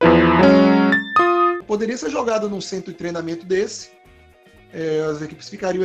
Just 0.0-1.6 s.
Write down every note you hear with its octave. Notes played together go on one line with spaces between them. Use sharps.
E2 F3 E4 B4
F#3 G#3 C#4
A6
F4 D#6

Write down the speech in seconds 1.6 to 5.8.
poderia ser jogado num centro de treinamento desse. É, as equipes ficariam